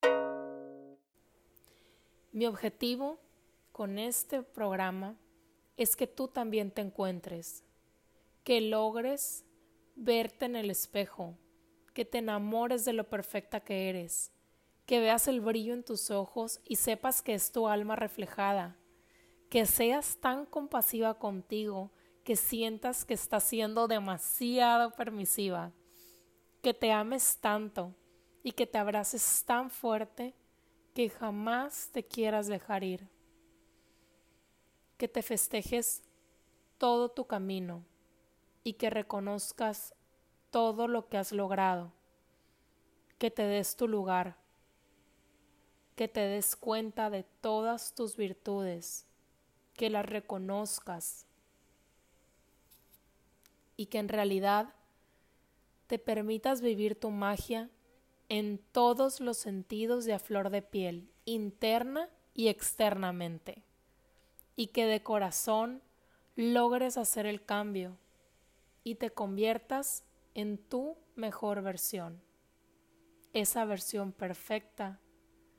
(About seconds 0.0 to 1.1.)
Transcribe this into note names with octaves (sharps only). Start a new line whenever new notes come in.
C#3 B4 D#5 A#5